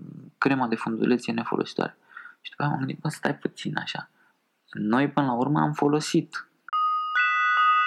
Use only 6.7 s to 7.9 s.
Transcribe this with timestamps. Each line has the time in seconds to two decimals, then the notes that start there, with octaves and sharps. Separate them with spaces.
6.73 D#6
7.15 F#6 B6 E7
7.57 D#6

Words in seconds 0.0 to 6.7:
crema de funduleț e nefolositoare. Și după aia m-am gândit, bă, stai puțin așa. Noi până la urmă am folosit